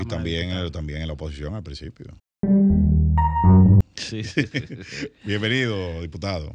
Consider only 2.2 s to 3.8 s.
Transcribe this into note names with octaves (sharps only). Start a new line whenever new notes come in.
G3
D#2
A#5
F#2
G2